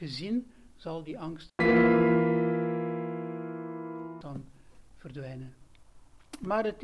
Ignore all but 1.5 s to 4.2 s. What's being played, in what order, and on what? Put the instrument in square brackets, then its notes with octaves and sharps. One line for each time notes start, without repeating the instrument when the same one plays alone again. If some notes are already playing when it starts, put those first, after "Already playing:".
[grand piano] E3 A#3 F4 B6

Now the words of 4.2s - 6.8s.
dan verdwijnen. Maar het